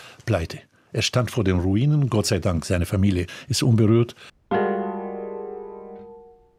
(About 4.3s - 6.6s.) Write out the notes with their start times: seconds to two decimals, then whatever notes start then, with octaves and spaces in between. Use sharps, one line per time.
4.51 G3 G#3 F4 F#4 A#4 F#5 A5